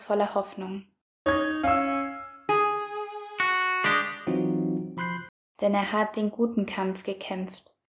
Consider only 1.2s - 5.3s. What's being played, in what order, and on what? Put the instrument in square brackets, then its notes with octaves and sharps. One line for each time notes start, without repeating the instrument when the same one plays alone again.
[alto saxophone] D#4 [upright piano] C#5 G#6
[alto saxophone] C#4 [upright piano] F5 E6
[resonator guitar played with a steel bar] G#4
[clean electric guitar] F#4
[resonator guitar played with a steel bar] G#3 [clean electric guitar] D4 G4
[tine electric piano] E3 F#3 C4 D#4 F4 F#4
F3 B5 C6 F#6 G6 C7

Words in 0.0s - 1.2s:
voller Hoffnung.